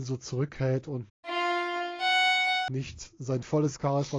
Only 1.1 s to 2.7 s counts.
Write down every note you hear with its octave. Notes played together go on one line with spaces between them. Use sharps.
F4
F#5